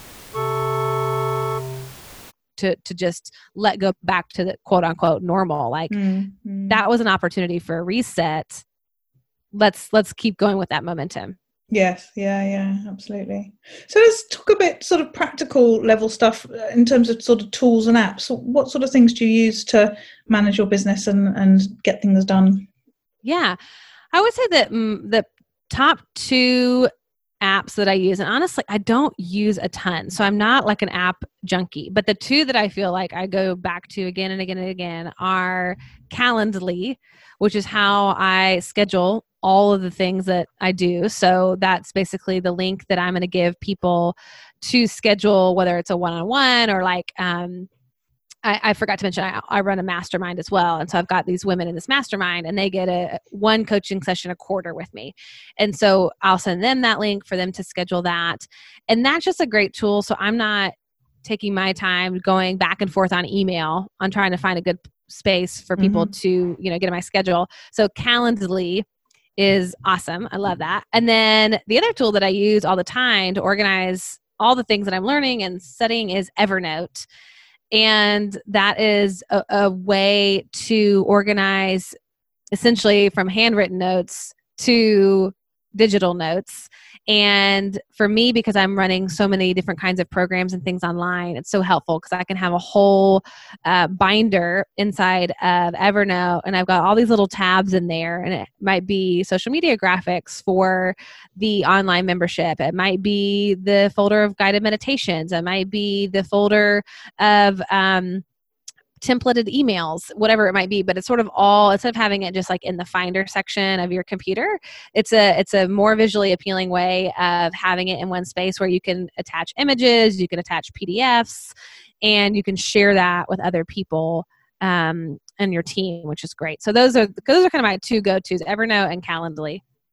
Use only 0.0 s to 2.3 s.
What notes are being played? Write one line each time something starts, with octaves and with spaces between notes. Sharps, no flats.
C3 A4 C#6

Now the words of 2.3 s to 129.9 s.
to to just let go back to the quote unquote normal? Like Mm-hmm. that was an opportunity for a reset. Let's let's keep going with that momentum. Yes, yeah, yeah, absolutely. So let's talk a bit sort of practical level stuff uh, in terms of sort of tools and apps. What sort of things do you use to manage your business and, and get things done? Yeah, I would say that mm, the top two apps that I use, and honestly, I don't use a ton. So I'm not like an app junkie, but the two that I feel like I go back to again and again and again are Calendly, which is how I schedule all of the things that I do. So that's basically the link that I'm going to give people to schedule, whether it's a one on one or like, um, I, I, forgot to mention I, I, run a mastermind as well, and so I've got these women in this mastermind, and they get a one coaching session a quarter with me, and so I'll send them that link for them to schedule that, and that's just a great tool. So I'm not taking my time going back and forth on email on trying to find a good space for people mm-hmm. to you know get in my schedule. So Calendly is awesome. I love that. And then the other tool that I use all the time to organize all the things that I'm learning and studying is Evernote. And that is a, a way to organize essentially from handwritten notes to digital notes and for me, because I'm running so many different kinds of programs and things online, it's so helpful because I can have a whole uh, binder inside of Evernote and I've got all these little tabs in there. And it might be social media graphics for the online membership, it might be the folder of guided meditations, it might be the folder of, um, templated emails, whatever it might be, but it's sort of all instead of having it just like in the finder section of your computer, it's a it's a more visually appealing way of having it in one space where you can attach images, you can attach PDFs, and you can share that with other people um, and your team, which is great. So those are those are kind of my two go tos: Evernote and Calendly.